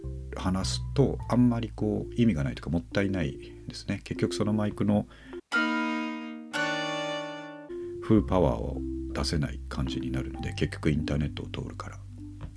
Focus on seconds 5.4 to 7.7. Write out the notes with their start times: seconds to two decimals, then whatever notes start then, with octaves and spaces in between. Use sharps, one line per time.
5.52 A#3 D#4 B5 F6
6.54 D#3 D4 C#5 D5 F#6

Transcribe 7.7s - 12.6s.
フルパワーを出せない感じになるので結局インターネットを通るから